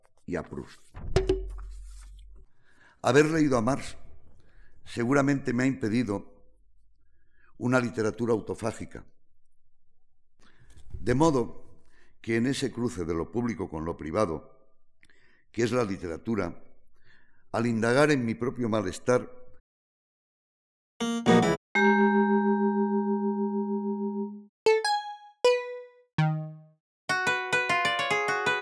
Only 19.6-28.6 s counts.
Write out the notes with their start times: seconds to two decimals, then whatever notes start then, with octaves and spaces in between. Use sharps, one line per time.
21.01 A#3
21.26 A#1 F#3 A#3 B3 D#4 F#4
21.43 C#2 E3 E4
21.75 G#3 G4 A#5
24.66 A4
24.85 G#5
25.44 B4
26.18 D#3
27.09 F#4
27.27 B4
27.53 B4
27.69 F4
27.85 D5
27.99 C#5
28.10 G#4
28.28 F#4
28.46 B4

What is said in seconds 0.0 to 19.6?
y a Proust. Haber leído a Marx seguramente me ha impedido una literatura autofágica. De modo que en ese cruce de lo público con lo privado, que es la literatura, al indagar en mi propio malestar,